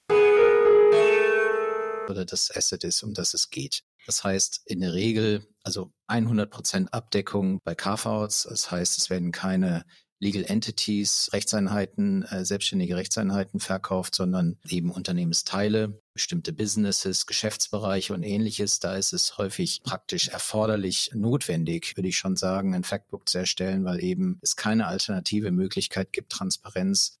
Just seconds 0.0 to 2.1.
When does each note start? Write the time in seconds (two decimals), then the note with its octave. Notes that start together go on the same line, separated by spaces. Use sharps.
0.10 B3 G#4
0.37 A#4
0.65 G#4
0.92 A3